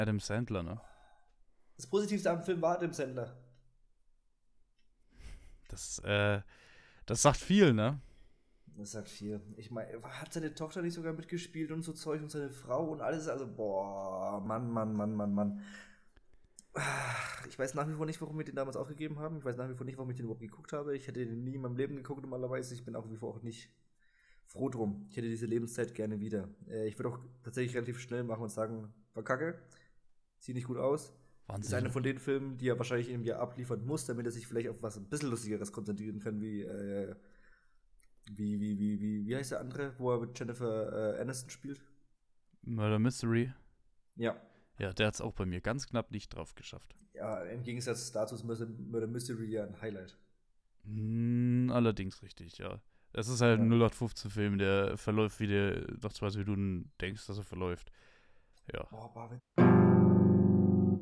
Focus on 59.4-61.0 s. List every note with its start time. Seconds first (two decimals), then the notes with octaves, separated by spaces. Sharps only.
59.58 G2 B2 F3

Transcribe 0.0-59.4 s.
Adam Sandler, ne? Das Positivste am Film war Adam Sandler. Das, äh, das sagt viel, ne? Das sagt viel. Ich meine, hat seine Tochter nicht sogar mitgespielt und so Zeug und seine Frau und alles? Also, boah, Mann, Mann, Mann, Mann, Mann. Ich weiß nach wie vor nicht, warum wir den damals aufgegeben haben. Ich weiß nach wie vor nicht, warum ich den überhaupt geguckt habe. Ich hätte den nie in meinem Leben geguckt normalerweise. Ich bin auch wie vor auch nicht froh drum. Ich hätte diese Lebenszeit gerne wieder. Äh, ich würde auch tatsächlich relativ schnell machen und sagen, war kacke, sieht nicht gut aus. Wahnsinn. Ist einer von den Filmen, die er wahrscheinlich im Jahr abliefern muss, damit er sich vielleicht auf was ein bisschen Lustigeres konzentrieren kann, wie, äh, wie, wie, wie, wie, wie heißt der andere, wo er mit Jennifer äh, Aniston spielt? Murder Mystery. Ja. Ja, der hat es auch bei mir ganz knapp nicht drauf geschafft. Ja, im Gegensatz dazu ist Murder Mystery ja ein Highlight. Mm, allerdings richtig, ja. Das ist halt ja. ein 0815-Film, der verläuft, wie du nach 20 Minuten denkst, dass er verläuft. Ja. Boah, Barbie